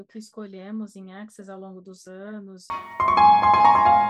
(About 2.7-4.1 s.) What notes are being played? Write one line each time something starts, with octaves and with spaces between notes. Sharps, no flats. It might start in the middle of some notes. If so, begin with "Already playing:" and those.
Already playing: A#5 C#6
C6
C#6
G#5 C6
G#5 C6
G#5 C6
A#5 C#6
G#5 C6
F5 G#5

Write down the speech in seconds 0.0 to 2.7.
o que escolhemos em Access ao longo dos anos